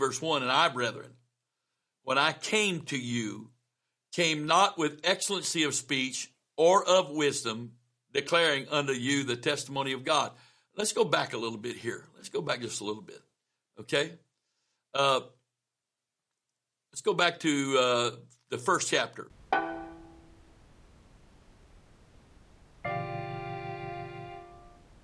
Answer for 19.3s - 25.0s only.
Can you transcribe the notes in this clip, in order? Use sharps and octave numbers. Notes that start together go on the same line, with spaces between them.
E3 G5
A#2 C#3 E3 F4 G4 D5 F5 C7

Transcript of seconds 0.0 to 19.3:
verse 1, and I, brethren, when I came to you, came not with excellency of speech or of wisdom, declaring unto you the testimony of God. Let's go back a little bit here. Let's go back just a little bit. Okay? Uh, let's go back to uh, the first chapter